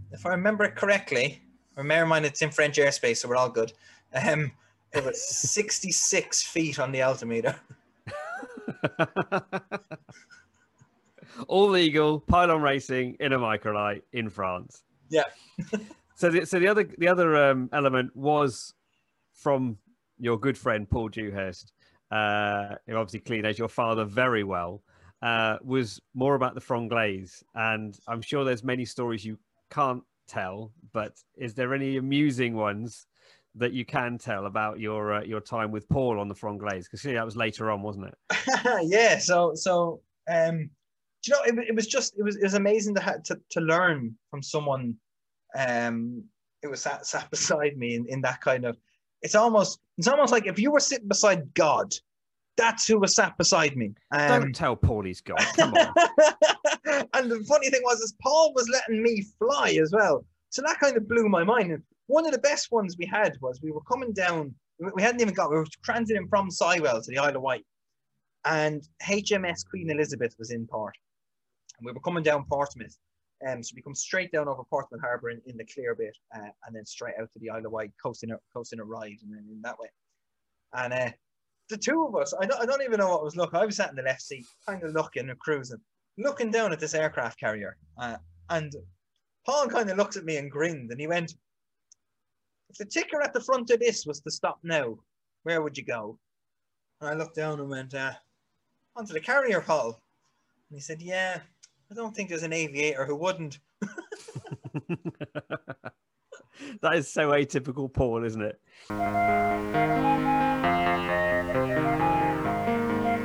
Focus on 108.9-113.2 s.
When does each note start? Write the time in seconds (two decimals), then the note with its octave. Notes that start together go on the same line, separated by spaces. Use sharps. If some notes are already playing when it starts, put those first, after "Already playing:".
Already playing: G#2
108.99 F5
109.06 G#2
109.13 F5
109.28 G#3
109.51 G#2
109.74 D#3 F5
109.89 F5
109.96 C4
110.03 G#5
110.18 C4
110.25 G#5
110.41 C4
110.63 F2 F5
110.86 F2
111.09 F2 D#5
111.32 F2
111.48 D#5
111.54 C3 C5
111.68 D#5
111.76 D#3
111.84 F5
111.99 F2 G#5
112.21 D#3
112.45 G#2 F5
112.67 A#3
112.89 G#2
113.04 F5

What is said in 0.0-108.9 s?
if I remember it correctly, bear in mind it's in French airspace, so we're all good. Um, it was 66 feet on the altimeter. All legal pylon racing in a microlight in France. Yeah. so the so the other the other um, element was from your good friend Paul Dewhurst, uh, who obviously clean as your father very well. Uh, was more about the Franglaise, and I'm sure there's many stories you can't tell, but is there any amusing ones that you can tell about your uh, your time with Paul on the Franglaise? Because that was later on, wasn't it? yeah. So so um, do you know it, it was just it was it was amazing to ha- to to learn from someone. Um, it was sat sat beside me in, in that kind of. It's almost it's almost like if you were sitting beside God, that's who was sat beside me. Um, Don't tell Paul he's gone. Come on. and the funny thing was, is Paul was letting me fly as well. So that kind of blew my mind. One of the best ones we had was we were coming down. we- hadn't even got. We were transiting from Sywell to the Isle of Wight, and HMS Queen Elizabeth was in port, and we were coming down Portsmouth. Um, so we come straight down over Portsmouth Harbour in, in the clear bit, uh, and then straight out to the Isle of Wight, coasting a, coasting a ride, and then in that way. And uh, the two of us, I don't, I don't even know what was looking. I was sat in the left seat, kind of looking and cruising, looking down at this aircraft carrier. Uh, and Paul kind of looks at me and grinned, and he went, If the ticker at the front of this was to stop now, where would you go? And I looked down and went, uh, Onto the carrier, Paul. And he said, Yeah, I don't think there's an aviator who wouldn't. that is so atypical, Paul, isn't it?